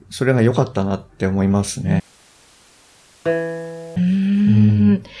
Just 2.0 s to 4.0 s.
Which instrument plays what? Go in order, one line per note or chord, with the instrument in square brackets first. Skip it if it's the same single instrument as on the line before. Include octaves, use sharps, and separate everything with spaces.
[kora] E3